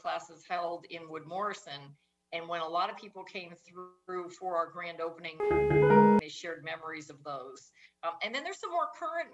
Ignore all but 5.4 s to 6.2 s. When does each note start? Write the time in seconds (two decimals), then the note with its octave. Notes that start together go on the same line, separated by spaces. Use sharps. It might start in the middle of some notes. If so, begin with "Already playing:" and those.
Already playing: G#4
5.50 D2 G#4
5.70 D3 G#4
5.82 B4
5.90 G#3 A#4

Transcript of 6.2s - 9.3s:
they shared memories of those. Um, and then there's some more current